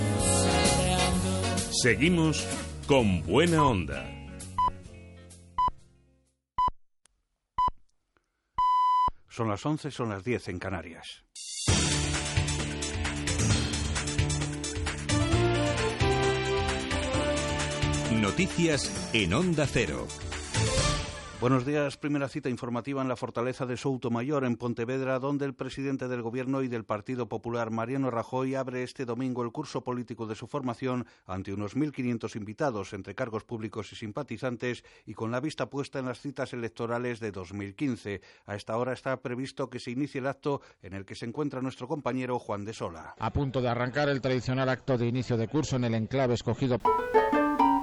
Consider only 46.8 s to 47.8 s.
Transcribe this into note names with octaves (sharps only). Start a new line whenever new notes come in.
A4 B5
B4
A4 C#5 D#5
D4 C5 D5
C#4 G5 A#5 B5